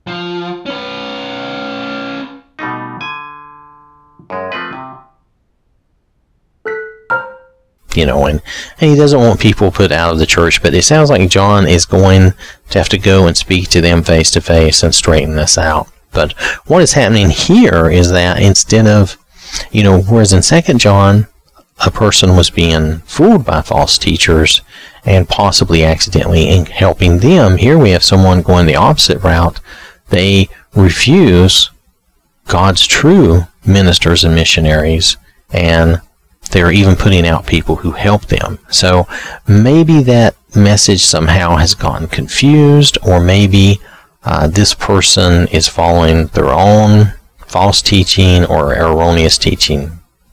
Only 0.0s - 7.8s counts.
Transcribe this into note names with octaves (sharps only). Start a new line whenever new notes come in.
F3
C#4 B4
B2 G3 A3 D#4
D3 G#5
F#2 G#3
F3 A3 C4 B4
C3
A4 F#6 B6
C5 A#5 F6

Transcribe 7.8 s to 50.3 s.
you know and, and he doesn't want people put out of the church but it sounds like john is going to have to go and speak to them face to face and straighten this out but what is happening here is that instead of you know whereas in second john a person was being fooled by false teachers and possibly accidentally in helping them. Here we have someone going the opposite route. They refuse God's true ministers and missionaries, and they're even putting out people who help them. So maybe that message somehow has gotten confused, or maybe uh, this person is following their own false teaching or erroneous teaching